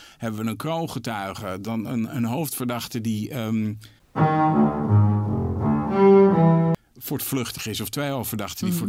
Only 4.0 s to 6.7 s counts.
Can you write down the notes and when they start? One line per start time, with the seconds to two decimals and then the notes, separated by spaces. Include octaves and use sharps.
4.16 D#3
4.54 D2
4.88 G#2
5.24 F1
5.57 D2
5.89 G3
6.31 E3